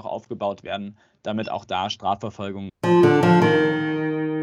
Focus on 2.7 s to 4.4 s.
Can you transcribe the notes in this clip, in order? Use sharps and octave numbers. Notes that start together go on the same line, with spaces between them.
F3
D3
F3
D#3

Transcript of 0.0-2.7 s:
aufgebaut werden, damit auch da Strafverfolgung